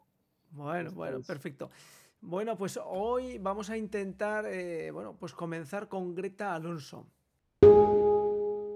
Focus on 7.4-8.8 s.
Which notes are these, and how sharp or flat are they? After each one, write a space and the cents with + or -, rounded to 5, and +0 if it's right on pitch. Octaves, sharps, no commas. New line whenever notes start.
G#4 -5